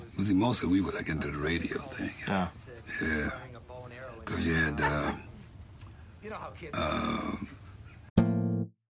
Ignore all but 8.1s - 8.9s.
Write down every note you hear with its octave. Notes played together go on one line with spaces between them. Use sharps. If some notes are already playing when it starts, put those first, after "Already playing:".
A2 F3 A#3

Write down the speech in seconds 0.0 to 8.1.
was he mostly we were like into the radio thing. Yeah. Yeah. Because you had, uh, uh,